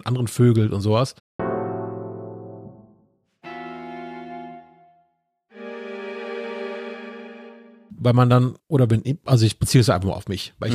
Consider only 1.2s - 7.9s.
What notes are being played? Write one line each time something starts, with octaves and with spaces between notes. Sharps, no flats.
A2 C3 F3 F#3 A3 F#4
E2 F4 F#4 E5 F5 G#5
G#3 A#3 G4 A#4 D5 G#5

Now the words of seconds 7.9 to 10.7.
Weil man dann, oder ich- also ich beziehe es einfach mal auf mich, weil ich